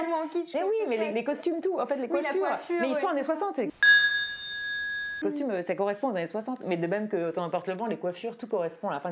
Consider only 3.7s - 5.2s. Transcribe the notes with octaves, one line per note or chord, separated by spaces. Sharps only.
G#6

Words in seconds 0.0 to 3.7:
tellement kitsch. Mais que oui, mais les, costumes, tout. En fait, les Oui, coiffures. coiffure, mais ils sont ouais, années c'est ça. 60, c'est les Mm.